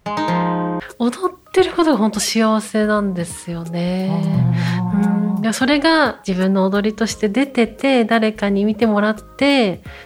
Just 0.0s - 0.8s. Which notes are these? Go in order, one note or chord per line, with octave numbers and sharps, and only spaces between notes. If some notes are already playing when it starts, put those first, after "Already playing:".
G#3
D#4
F3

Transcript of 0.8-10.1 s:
踊ってることが本当幸せなんですよね。うん、でそれが自分の踊りとして出てて誰かに見てもらって